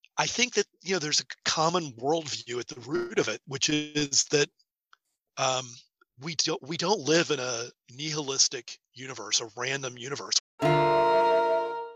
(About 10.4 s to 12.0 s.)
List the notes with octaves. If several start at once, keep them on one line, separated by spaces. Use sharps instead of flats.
D3 F4 A#4 E5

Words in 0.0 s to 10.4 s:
I think that you know there's a common worldview at the root of it, which is that um, we don't we don't live in a nihilistic universe, a random universe.